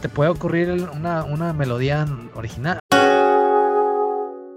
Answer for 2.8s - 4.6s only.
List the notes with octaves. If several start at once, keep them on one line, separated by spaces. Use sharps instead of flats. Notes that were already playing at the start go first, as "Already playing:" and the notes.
C#4 F#4 G#4 B4 F#5 G5